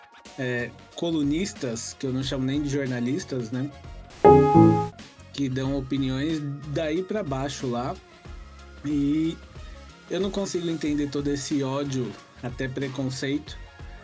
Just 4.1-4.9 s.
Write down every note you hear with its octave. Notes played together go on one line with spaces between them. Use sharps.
F2 D3 G#4
A2 E3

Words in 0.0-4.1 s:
é, colunistas, que eu não chamo nem de jornalistas, né?